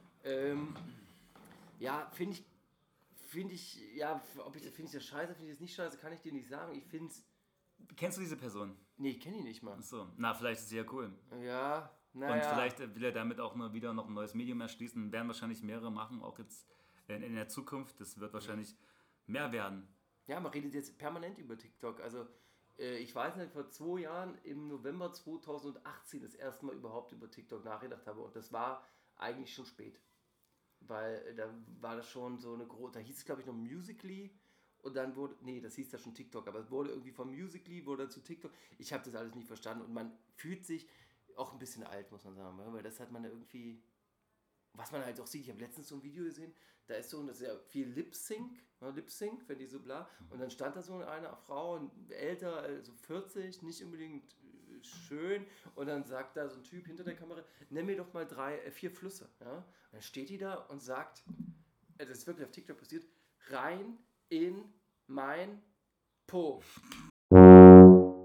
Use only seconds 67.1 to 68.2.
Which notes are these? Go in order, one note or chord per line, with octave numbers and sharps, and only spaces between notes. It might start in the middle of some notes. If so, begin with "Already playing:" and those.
F#2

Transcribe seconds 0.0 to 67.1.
Ähm, ja, finde ich, finde ich, ja, ob ich, finde ich das scheiße, finde ich das nicht scheiße, kann ich dir nicht sagen. Ich finde es, Kennst du diese Person? nee, ich kenne ihn nicht mal. Achso, na, vielleicht ist sie ja cool. Ja, Und naja. vielleicht äh, will er damit auch nur wieder noch ein neues Medium erschließen. Werden wahrscheinlich mehrere machen, auch jetzt in, in der Zukunft. Das wird wahrscheinlich mehr werden. Ja, man redet jetzt permanent über TikTok. Also, äh, ich weiß nicht, vor zwei Jahren im November 2018 das erste Mal überhaupt über TikTok nachgedacht habe. Und das war eigentlich schon spät. Weil da war das schon so eine große, da hieß es glaube ich noch Musically. Und dann wurde, nee, das hieß da schon TikTok, aber es wurde irgendwie von Musically, wurde dann zu TikTok. Ich habe das alles nicht verstanden und man fühlt sich auch ein bisschen alt, muss man sagen, weil das hat man ja irgendwie, was man halt auch sieht, ich habe letztens so ein Video gesehen, da ist so, das ist ja viel Lip-Sync, ne, Lip-Sync, wenn die so bla, und dann stand da so eine Frau, älter, also 40, nicht unbedingt schön, und dann sagt da so ein Typ hinter der Kamera, nenn mir doch mal drei, äh, vier Flüsse, ja, und dann steht die da und sagt, äh, das ist wirklich auf TikTok passiert, rein in mein Po.